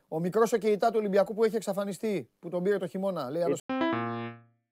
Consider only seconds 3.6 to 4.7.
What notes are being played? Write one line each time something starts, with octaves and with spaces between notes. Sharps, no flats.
C4
E4
A#2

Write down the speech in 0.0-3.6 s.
Ο μικρός οκεϊτά του Ολυμπιακού που έχει εξαφανιστεί, που τον πήρε το χειμώνα, λέει άλλος